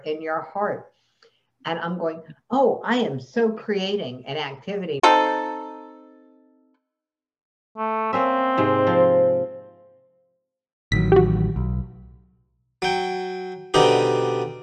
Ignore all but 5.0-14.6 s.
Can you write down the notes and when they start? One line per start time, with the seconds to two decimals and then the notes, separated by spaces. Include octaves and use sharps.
5.03 C4 D#4 A4
7.78 A3
8.13 A#3 C4 C#4 E5
8.58 G#2 C3 G#3
8.87 F3
10.92 A1 D#3 F#3 B6
11.12 F#4 G4
11.56 B1
12.82 F#3 G5
13.74 B2 D3 G3 C4 D#4 G4